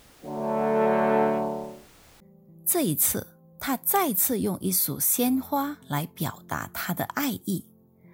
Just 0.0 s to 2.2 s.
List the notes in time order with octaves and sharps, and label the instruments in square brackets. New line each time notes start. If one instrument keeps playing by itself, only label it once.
[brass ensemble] D3 F#3 A3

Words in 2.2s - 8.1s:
这一次，他再次用一束鲜花来表达他的爱意。